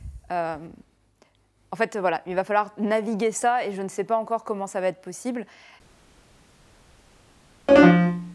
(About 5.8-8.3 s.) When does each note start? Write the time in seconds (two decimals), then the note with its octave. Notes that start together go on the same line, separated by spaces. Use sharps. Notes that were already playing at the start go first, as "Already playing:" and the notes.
7.69 C#4
7.76 D4
7.83 F3